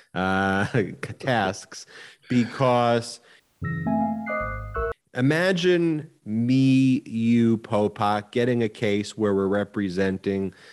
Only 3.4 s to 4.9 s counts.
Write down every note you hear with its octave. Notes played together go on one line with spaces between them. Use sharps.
F#2 C#3 E3 E6 A#6
A3 A#3 C4 E5 G#5
F5
C5 D#5 D6 D#6 F#6 C7
G#1
A#1 A#4 E5 C#6 E6 F#6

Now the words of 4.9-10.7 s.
imagine me, you, Popok, getting a case where we're representing